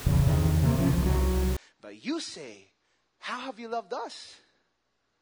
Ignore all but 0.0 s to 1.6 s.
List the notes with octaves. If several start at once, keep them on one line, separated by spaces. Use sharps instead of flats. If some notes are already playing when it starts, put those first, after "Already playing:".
D1 A#1 E2 C#3
E2 C3 D#3
C3 A3 A#3
G1 C#3 F3 C#4
C#2 F3
C2 F#3